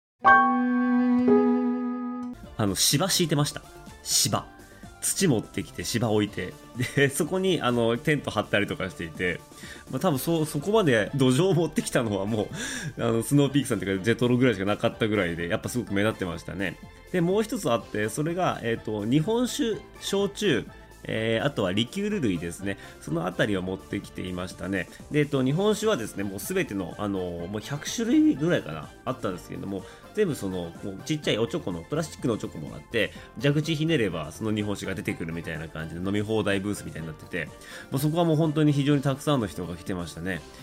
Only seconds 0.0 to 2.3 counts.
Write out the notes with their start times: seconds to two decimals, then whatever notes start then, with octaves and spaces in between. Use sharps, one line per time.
0.25 B3 G5 C#6 G6
1.28 G#4